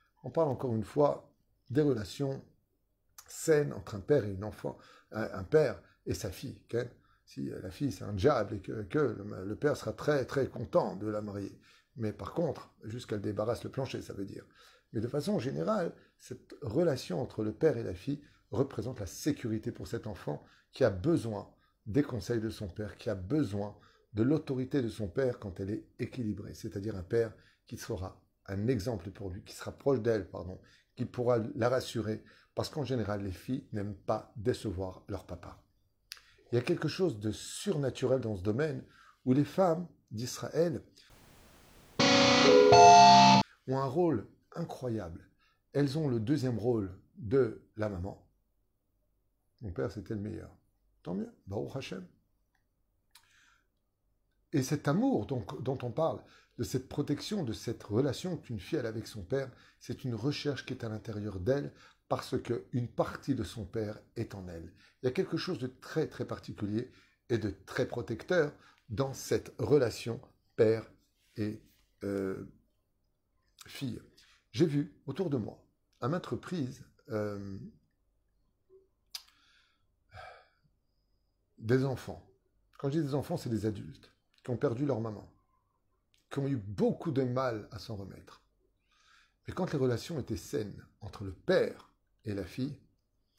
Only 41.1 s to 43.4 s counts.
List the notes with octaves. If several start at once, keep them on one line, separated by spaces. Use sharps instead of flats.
B3 C#4
G#4 B4
C2 F5 A5